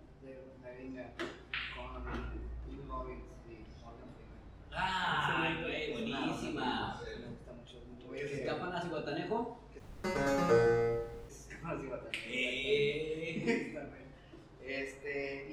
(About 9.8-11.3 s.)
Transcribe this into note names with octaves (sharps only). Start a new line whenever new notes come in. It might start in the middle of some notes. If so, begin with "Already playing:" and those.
F#3
C#3
C#4
F3
A#2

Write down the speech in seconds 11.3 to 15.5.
se escapan así, bastante. ¡Eh! Este,